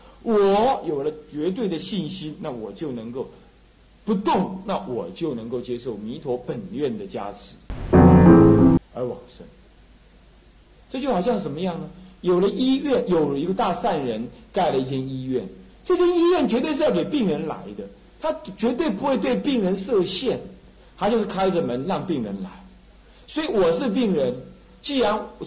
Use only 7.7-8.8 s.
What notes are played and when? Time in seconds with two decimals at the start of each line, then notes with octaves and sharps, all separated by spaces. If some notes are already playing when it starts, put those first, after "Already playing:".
7.93 F1 F2 D3 F#3 B3
8.25 A2 E3 G#3 C4
8.58 C3 E3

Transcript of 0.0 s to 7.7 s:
我有了绝对的信心，那我就能够不动，那我就能够接受弥陀本愿的加持